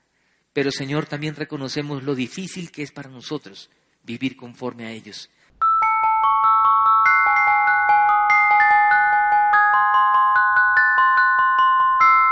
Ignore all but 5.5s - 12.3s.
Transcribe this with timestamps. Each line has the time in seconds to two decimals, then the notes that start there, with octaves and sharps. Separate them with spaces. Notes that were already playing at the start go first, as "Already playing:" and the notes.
5.62 E6
5.82 A5 C#7
6.04 A5
6.24 C#6
6.44 E6
6.65 C#6
6.86 E6
7.06 F#6 C7
7.26 G#5
7.36 C7
7.47 G#5
7.67 F#6
7.89 G#5
8.09 D#6
8.30 D#6 C7
8.51 G#5
8.60 A6
8.71 G#5
8.91 F#6
9.13 G#5
9.32 G#5
9.53 D#6 G#6
9.74 C6
9.94 C6
10.14 C6
10.36 F#6
10.56 F#6
10.77 F#6 A6
10.98 C6
11.17 F#6
11.39 C6
11.59 C6
11.80 C6
12.00 E6 C7